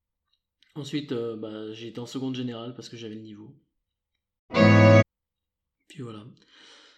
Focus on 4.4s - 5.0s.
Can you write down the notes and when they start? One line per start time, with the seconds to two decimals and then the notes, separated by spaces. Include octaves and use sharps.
4.55 G#2 E3 B3 C#5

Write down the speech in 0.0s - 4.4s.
Ensuite, euh, bah, j'ai été en seconde générale parce que j'avais le niveau.